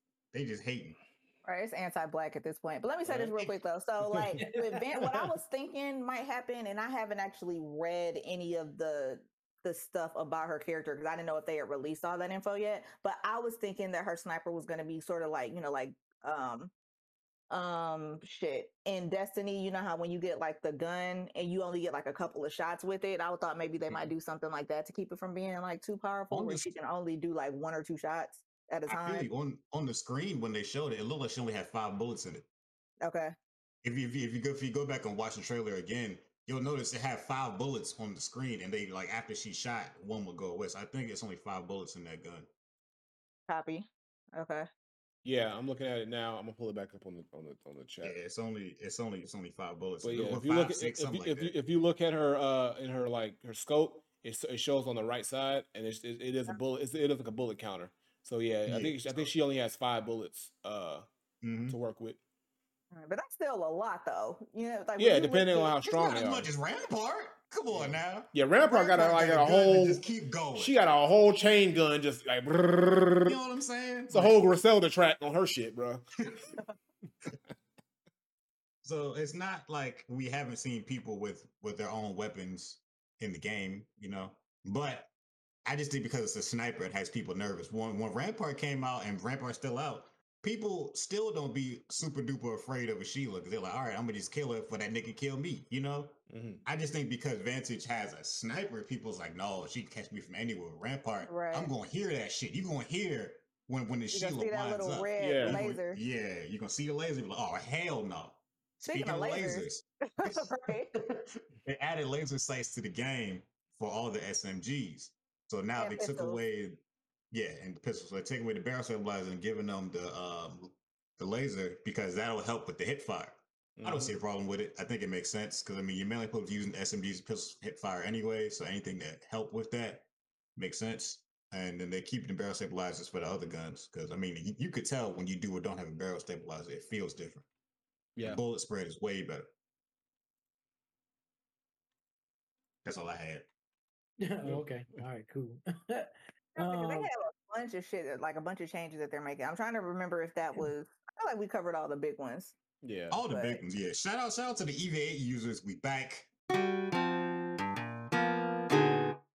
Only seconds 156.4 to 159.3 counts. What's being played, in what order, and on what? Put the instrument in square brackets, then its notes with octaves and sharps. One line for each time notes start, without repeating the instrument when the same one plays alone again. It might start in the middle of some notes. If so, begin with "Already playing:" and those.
[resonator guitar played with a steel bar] G3 F#4
F3 C4
G2
A#2
F3 A#3 B3
A#2 D3 B3 D#4 F#4 G#4